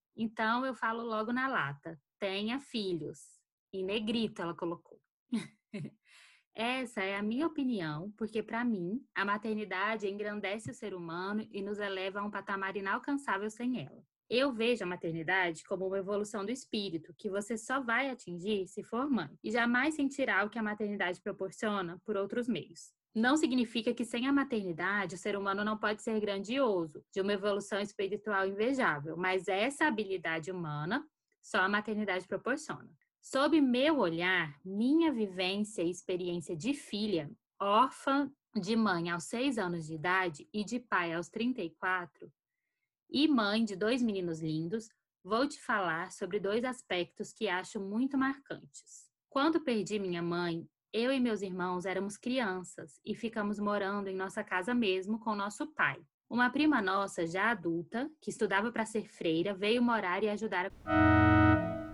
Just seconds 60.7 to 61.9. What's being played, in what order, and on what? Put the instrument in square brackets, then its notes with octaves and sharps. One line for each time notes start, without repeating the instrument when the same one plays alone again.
[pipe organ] F2 A2 D#4 D#5 E5 F#5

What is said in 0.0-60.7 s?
Então eu falo logo na lata: tenha filhos. Em negrito ela colocou. Essa é a minha opinião, porque para mim a maternidade engrandece o ser humano e nos eleva a um patamar inalcançável sem ela. Eu vejo a maternidade como uma evolução do espírito que você só vai atingir se for mãe e jamais sentirá o que a maternidade proporciona por outros meios. Não significa que sem a maternidade o ser humano não pode ser grandioso, de uma evolução espiritual invejável, mas essa habilidade humana só a maternidade proporciona. Sob meu olhar, minha vivência e experiência de filha, órfã de mãe aos seis anos de idade e de pai aos 34, e mãe de dois meninos lindos, vou te falar sobre dois aspectos que acho muito marcantes. Quando perdi minha mãe, eu e meus irmãos éramos crianças e ficamos morando em nossa casa mesmo com nosso pai. Uma prima nossa, já adulta, que estudava para ser freira, veio morar e ajudar a